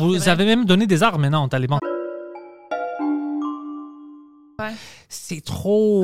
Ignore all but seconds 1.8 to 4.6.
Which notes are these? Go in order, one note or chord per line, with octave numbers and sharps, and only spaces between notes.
F4 A#4 B4 C#5 D5
G#5
B4 D#5 F5 G#5
D4 F#4 G5 C#6
C6 D6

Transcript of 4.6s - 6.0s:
Ouais, C'est trop.